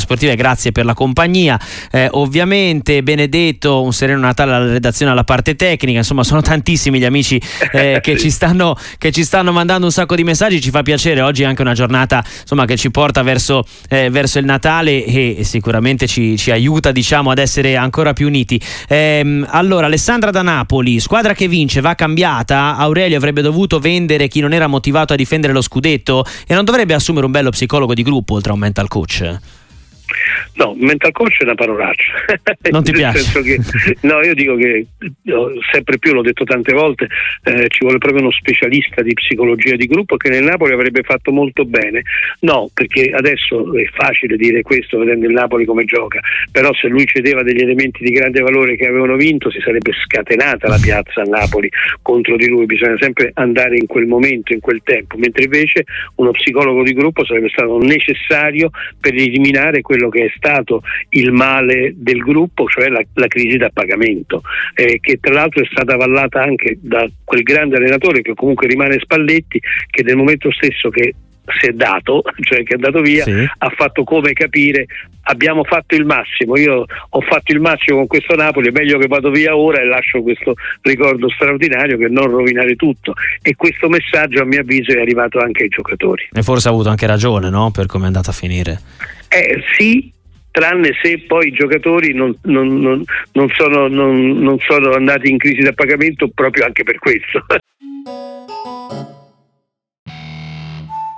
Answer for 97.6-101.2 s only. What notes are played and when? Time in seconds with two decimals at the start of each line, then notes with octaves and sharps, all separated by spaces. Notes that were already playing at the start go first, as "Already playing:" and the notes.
97.81 C#4
98.06 B3 C#5
98.49 G#4 A5
98.65 B3 B5
98.90 A2 C#3 G3
100.07 D#2 F#5
100.90 A5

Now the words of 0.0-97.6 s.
Sportiva e grazie per la compagnia. Ovviamente Benedetto un sereno Natale alla redazione alla parte tecnica insomma sono tantissimi gli amici che ci stanno stanno, che ci stanno mandando un sacco di messaggi, ci fa piacere. Oggi è anche una giornata insomma, che ci porta verso, eh, verso il Natale e, e sicuramente ci, ci, aiuta diciamo, ad essere ancora più uniti. Ehm, allora, Alessandra da Napoli, squadra che vince, va cambiata. Aurelio avrebbe dovuto vendere chi non era motivato a difendere lo scudetto e non dovrebbe assumere un bello psicologo di gruppo oltre a un mental coach. No, mental coach è una parolaccia. Non ti piace? Che, no, io dico che sempre più, l'ho detto tante volte, eh, ci vuole proprio uno specialista di psicologia di gruppo che nel Napoli avrebbe fatto molto bene. No, perché adesso è facile dire questo vedendo il Napoli come gioca, però se lui cedeva degli elementi di grande valore che avevano vinto si sarebbe scatenata la piazza a Napoli contro di lui, bisogna sempre andare in quel momento, in quel tempo, mentre invece uno psicologo di gruppo sarebbe stato necessario per eliminare quello che è stato il male del gruppo, cioè la, la crisi da pagamento, eh, che tra l'altro è stata avallata anche da quel grande allenatore che comunque rimane Spalletti, che nel momento stesso che si è dato, cioè che è andato via, sì. ha fatto come capire abbiamo fatto il massimo, io ho fatto il massimo con questo Napoli, è meglio che vado via ora e lascio questo ricordo straordinario che non rovinare tutto e questo messaggio a mio avviso è arrivato anche ai giocatori. E forse ha avuto anche ragione no? per come è andata a finire. Eh, sì, tranne se poi i giocatori non, non, non, non sono, sono, andati in crisi da pagamento proprio anche per questo.